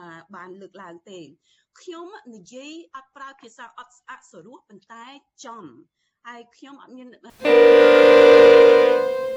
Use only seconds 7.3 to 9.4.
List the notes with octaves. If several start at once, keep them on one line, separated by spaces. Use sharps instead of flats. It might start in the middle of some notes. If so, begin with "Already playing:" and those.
B3 D4 A#4 C5